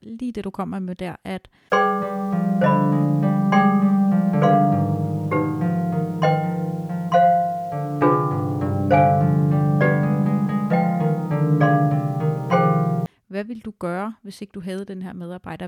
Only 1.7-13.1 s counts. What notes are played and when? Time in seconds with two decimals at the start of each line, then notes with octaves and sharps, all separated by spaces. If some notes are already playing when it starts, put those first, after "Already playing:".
1.72 G3 G#4 B4 D5 G5 C6
2.02 G3
2.32 F3
2.61 D3 C5 D#5 B5
2.92 G#3
3.23 G3
3.52 G#3 G#4 D5 G5 C6
3.82 G3
4.11 F3
4.33 D3
4.41 D#3 G#4 B4 D5 F5 C6
4.72 G#2
5.31 B2 D#4 G4 B4
5.61 F3
5.92 D#3
6.22 D#3 B4 D#5 G5 C6
6.43 F3
6.89 F3
7.11 F3 C5 F5 C6
7.72 D3
8.01 C3 D4 F4 G#4 B4
8.31 G#2
8.61 G2
8.91 D3 C5 F5 G#5
9.20 F3
9.51 G3
9.81 B3 G4 B4 D5
10.03 G#3
10.26 G#3
10.49 G#3
10.70 F3 B4 D#5 G5
11.00 D#3
11.31 D3
11.60 C3 G#4 D5 F5 C6
11.91 C3
12.20 D#3
12.50 F3 G#4 C5 G5 C6